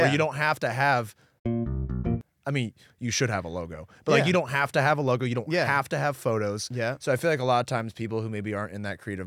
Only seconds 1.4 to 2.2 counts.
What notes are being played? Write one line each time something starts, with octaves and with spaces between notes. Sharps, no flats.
A#2
C2
B1
E1 A1 A#2 A#3